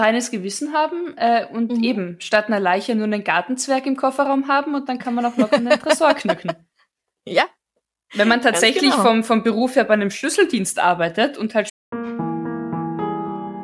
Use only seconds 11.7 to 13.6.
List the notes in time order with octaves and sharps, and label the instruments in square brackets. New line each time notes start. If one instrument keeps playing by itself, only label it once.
[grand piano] A#3
E3
A#3
E3
G3 G#4
G3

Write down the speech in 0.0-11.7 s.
reines Gewissen haben äh, und Mhm. eben statt einer Leiche nur einen Gartenzwerg im Kofferraum haben und dann kann man auch locker einen Tresor knacken. Ja, Wenn man tatsächlich genau. vom, vom Beruf her bei einem Schlüsseldienst arbeitet und halt Mhm.